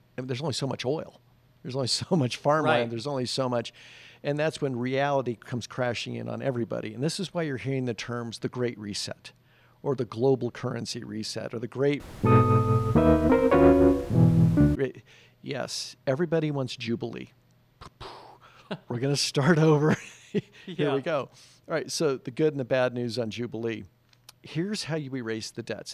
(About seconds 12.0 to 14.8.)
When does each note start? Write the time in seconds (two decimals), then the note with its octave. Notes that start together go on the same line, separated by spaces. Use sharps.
12.23 G#2 B2 A4 D#6
12.95 D#2 A#3 D#4 B4 E5
13.30 C4 A#4 C5
13.51 D#2 C#4 F4 F#4 B4 C#5
14.10 G#2 B2 E3
14.57 D2 D4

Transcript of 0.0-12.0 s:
I mean, there's only so much oil. There's only so much farmland. Right. There's only so much. And that's when reality comes crashing in on everybody. And this is why you're hearing the terms the Great Reset or the global currency reset or the Great.